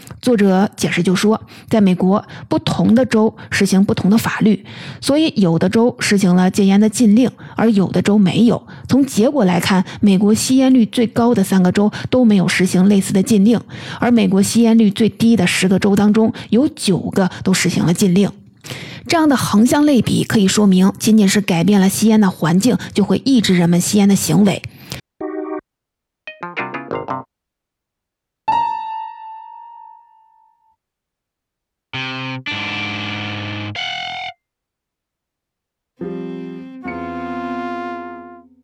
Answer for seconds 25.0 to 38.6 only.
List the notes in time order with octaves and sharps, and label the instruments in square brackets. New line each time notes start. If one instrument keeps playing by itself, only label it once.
[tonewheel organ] D#4 F#4 G4
[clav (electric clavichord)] D#5
F3
C3 G3 D4 F4 F#4 A#4
C#3 B3 E4 F4
G#1 C3 F5
G2 C3
[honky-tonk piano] A5 A#5
[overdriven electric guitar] C3
G#2 D4
F5 F#5
[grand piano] F3 G3 [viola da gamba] C4
[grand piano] E2 C#7 [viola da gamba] B3 C4 [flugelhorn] F4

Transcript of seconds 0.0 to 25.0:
作者解释就说，在美国，不同的州实行不同的法律，所以有的州实行了戒烟的禁令，而有的州没有。从结果来看，美国吸烟率最高的三个州都没有实行类似的禁令，而美国吸烟率最低的十个州当中，有九个都实行了禁令。这样的横向类比可以说明，仅仅是改变了吸烟的环境，就会抑制人们吸烟的行为。